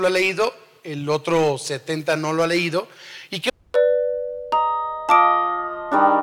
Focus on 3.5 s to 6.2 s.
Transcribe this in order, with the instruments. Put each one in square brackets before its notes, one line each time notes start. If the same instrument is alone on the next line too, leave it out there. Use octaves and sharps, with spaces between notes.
[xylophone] B4 D5
[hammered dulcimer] D#5 [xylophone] A#5
[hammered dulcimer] F3 D#5 [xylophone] A5 D6 D7
[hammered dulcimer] D#3 G3 D4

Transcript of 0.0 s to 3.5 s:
lo ha leído, el otro 70% no lo ha leído. Y qué